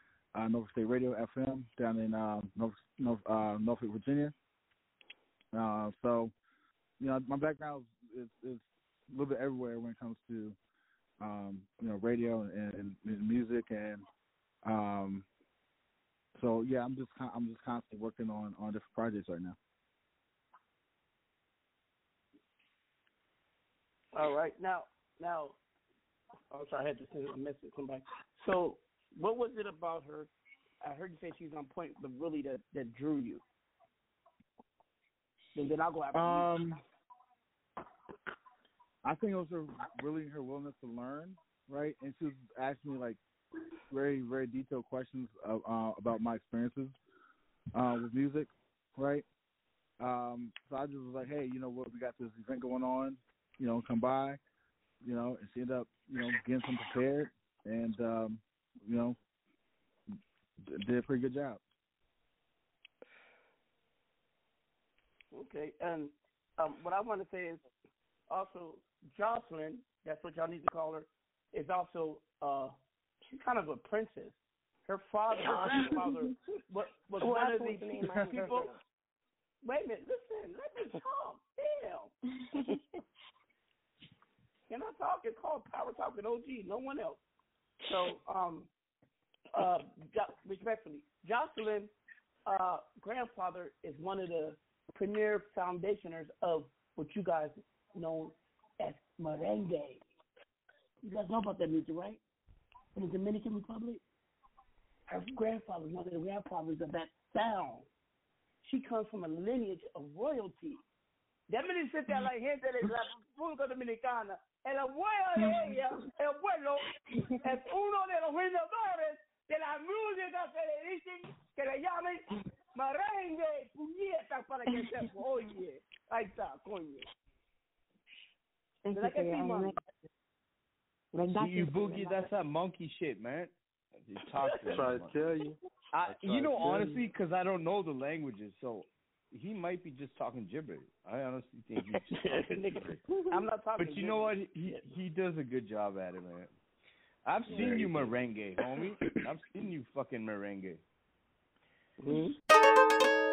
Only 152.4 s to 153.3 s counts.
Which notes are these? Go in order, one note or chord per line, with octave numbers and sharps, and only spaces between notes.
D#4 A4 D#5
C#5
C5
C#5
C5
C#5